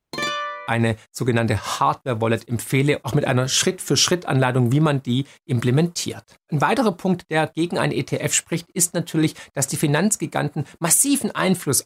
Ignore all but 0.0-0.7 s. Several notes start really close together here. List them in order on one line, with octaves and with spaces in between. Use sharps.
C6 D5 D6 B4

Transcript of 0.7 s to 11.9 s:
eine sogenannte Hardware-Wallet empfehle, auch mit einer Schritt-für-Schritt-Anleitung, wie man die implementiert. Ein weiterer Punkt, der gegen einen ETF spricht, ist natürlich, dass die Finanzgiganten massiven Einfluss